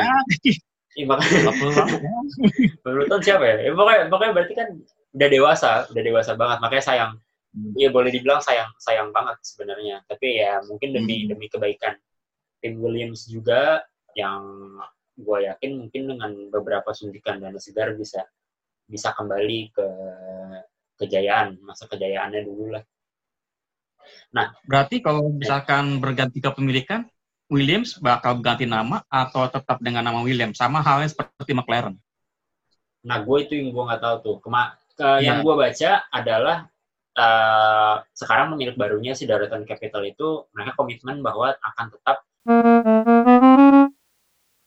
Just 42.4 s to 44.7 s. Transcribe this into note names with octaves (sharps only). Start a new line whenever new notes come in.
A#3
A#3
A3
A#3
B3
C4
C#4
C#4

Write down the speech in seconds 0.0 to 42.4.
Ya, Iya, makanya 40 tahun. ya. 40 tahun siapa ya? ya pokoknya, pokoknya berarti kan udah dewasa, udah dewasa banget. Makanya sayang, Hmm. Iya boleh dibilang sayang, sayang banget sebenarnya. Tapi ya mungkin demi Hmm. demi kebaikan tim Williams juga yang gue yakin mungkin dengan beberapa suntikan dana segar bisa bisa kembali ke kejayaan masa kejayaannya dulu lah. Berarti kalau misalkan berganti kepemilikan, Williams bakal ganti nama atau tetap dengan nama Williams? Sama halnya seperti McLaren. Nah, gue itu yang gue nggak tahu tuh. Kema ke- Iya. Yang gue baca adalah eh, sekarang pemilik barunya si Daratan Capital itu mereka komitmen bahwa akan tetap